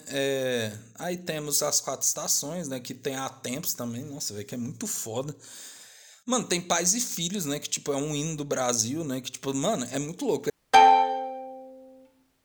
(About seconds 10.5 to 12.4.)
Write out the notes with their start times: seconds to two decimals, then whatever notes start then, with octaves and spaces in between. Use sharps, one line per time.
10.73 C4 A4 G5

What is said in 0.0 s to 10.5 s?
É, aí temos as quatro estações, né? Que tem há tempos também. Nossa, velho, que é muito foda. Mano, tem pais e filhos, né? Que, tipo, é um hino do Brasil, né? Que, tipo, mano, é muito louco.